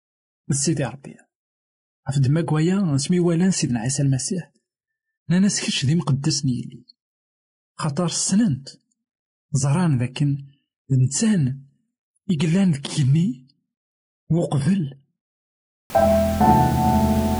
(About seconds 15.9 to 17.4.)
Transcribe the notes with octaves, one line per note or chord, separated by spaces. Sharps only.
E1 E5 G5
D2 C3 E3 F#5 A5
E1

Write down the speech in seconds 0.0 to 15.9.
سيدي ربي عف دما كوايا سمي والان سيدنا عيسى المسيح. نانا سكتش دي مقدس نيلي. خاطر سننت. زران ذاكن الإنسان يقلان كيمي وقبل